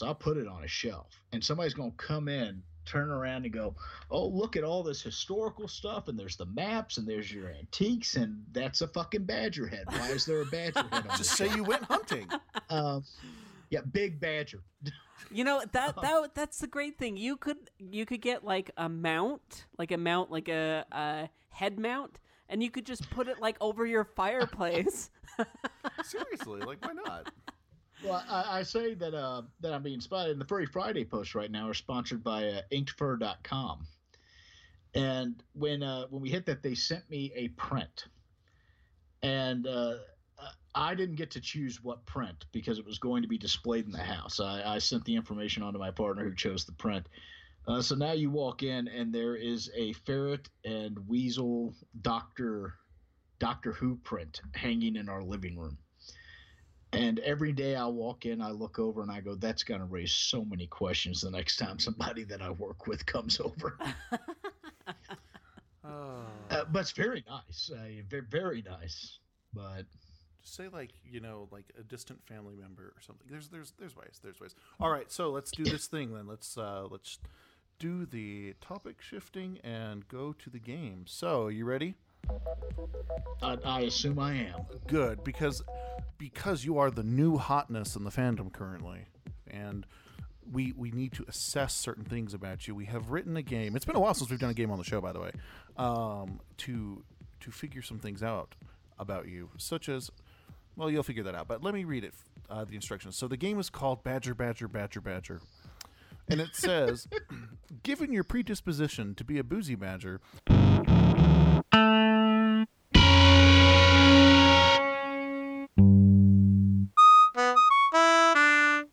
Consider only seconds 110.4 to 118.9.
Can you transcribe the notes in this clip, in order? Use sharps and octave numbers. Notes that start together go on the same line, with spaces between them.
G1 G2 B2 D3
D2 A2 F3
D2 D#3 F3
A3
F2 C#4 A#4 B4
G2
D#6
B3
D#6
C#6
E4
D4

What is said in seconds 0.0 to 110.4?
I'll put it on a shelf, and somebody's gonna come in, turn around, and go, "Oh, look at all this historical stuff, and there's the maps, and there's your antiques, and that's a fucking badger head. Why is there a badger head on Just this say you went hunting. Um, yeah, big badger. You know that that that's the great thing. You could you could get like a mount, like a mount, like a, a head mount, and you could just put it like over your fireplace. Seriously, like why not? Well, I, I say that uh, that I'm being spotted. And the Furry Friday posts right now are sponsored by uh, InkedFur.com. And when uh, when we hit that, they sent me a print, and uh, I didn't get to choose what print because it was going to be displayed in the house. I, I sent the information on to my partner who chose the print. Uh, so now you walk in and there is a ferret and weasel Doctor Doctor Who print hanging in our living room. And every day I walk in, I look over and I go, that's going to raise so many questions the next time somebody that I work with comes over. Uh, but it's very nice. Uh, very, very nice. But Just say like you know like a distant family member or something. There's there's there's ways. There's ways. All right, so let's do this thing then. Let's uh let's do the topic shifting and go to the game. So you ready? I, I assume I am. Good because because you are the new hotness in the fandom currently, and we we need to assess certain things about you. We have written a game. It's been a while since we've done a game on the show, by the way, um, to to figure some things out about you, such as well, you'll figure that out. But let me read it. Uh, the instructions. So the game is called Badger, Badger, Badger, Badger. And it says, Given your predisposition to be a boozy badger,